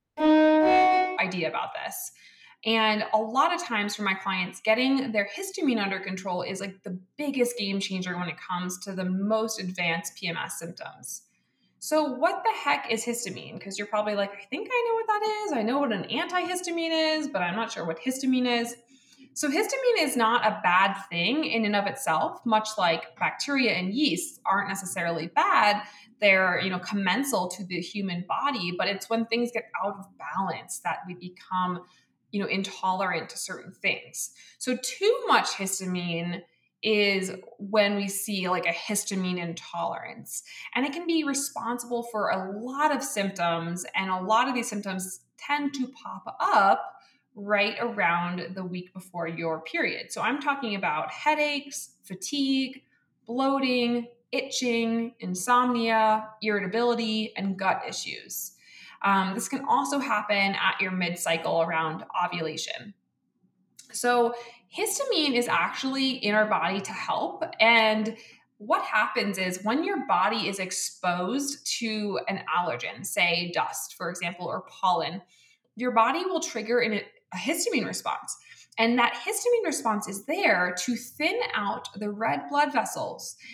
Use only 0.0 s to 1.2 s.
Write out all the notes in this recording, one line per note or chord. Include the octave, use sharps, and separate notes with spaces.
D#4
F#4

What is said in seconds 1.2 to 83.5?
idea about this. And a lot of times for my clients, getting their histamine under control is like the biggest game changer when it comes to the most advanced PMS symptoms. So, what the heck is histamine? Because you're probably like, I think I know what that is. I know what an antihistamine is, but I'm not sure what histamine is. So, histamine is not a bad thing in and of itself, much like bacteria and yeast aren't necessarily bad. They're, you know, commensal to the human body, but it's when things get out of balance that we become, you know, intolerant to certain things. So, too much histamine is when we see like a histamine intolerance. And it can be responsible for a lot of symptoms, and a lot of these symptoms tend to pop up right around the week before your period. So I'm talking about headaches, fatigue, bloating, itching, insomnia, irritability, and gut issues. Um, this can also happen at your mid cycle around ovulation. So, histamine is actually in our body to help. And what happens is when your body is exposed to an allergen, say dust, for example, or pollen, your body will trigger in a histamine response. And that histamine response is there to thin out the red blood vessels.